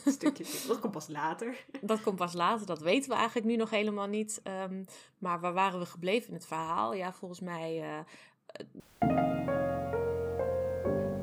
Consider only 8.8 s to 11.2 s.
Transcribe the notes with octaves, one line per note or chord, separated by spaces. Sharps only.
F1 F2 D#3 F5
D#5
F5
C#5
A#4
C5
G1 G2 G3 C#5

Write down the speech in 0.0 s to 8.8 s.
stukjes. Dat komt pas later. dat komt pas later. Dat weten we eigenlijk nu nog helemaal niet. Ehm, maar waar waren we gebleven in het verhaal? Ja, volgens mij eh,